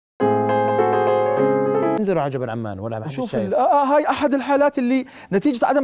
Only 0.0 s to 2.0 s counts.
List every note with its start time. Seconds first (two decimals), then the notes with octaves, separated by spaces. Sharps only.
0.20 A2 G#3 C4 G#4 C5
0.49 G#4 C5
0.68 C5
0.78 F#4 A4
0.93 G#4 C5
1.07 G#4 C5
1.26 C#5
1.36 C#3 G#3 C4 G#4 C5
1.66 G#4
1.74 A4
1.82 E4 G#4